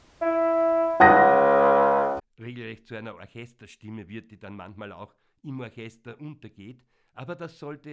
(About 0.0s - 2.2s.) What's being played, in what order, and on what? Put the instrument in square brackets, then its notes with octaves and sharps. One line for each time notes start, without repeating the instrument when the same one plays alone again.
[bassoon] E4
[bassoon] C#2 [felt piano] F#5 D#6 A#6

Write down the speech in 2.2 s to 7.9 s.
regelrecht zu einer Orchesterstimme wird, die dann manchmal auch im Orchester untergeht, aber das sollte